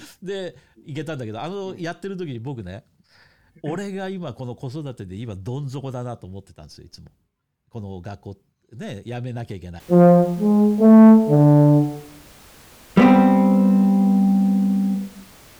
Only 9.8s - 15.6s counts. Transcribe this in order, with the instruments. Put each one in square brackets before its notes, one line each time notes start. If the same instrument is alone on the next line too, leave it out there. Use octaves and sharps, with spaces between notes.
[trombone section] F3
G#3
A3
D3
[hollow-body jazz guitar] G3 B3 C4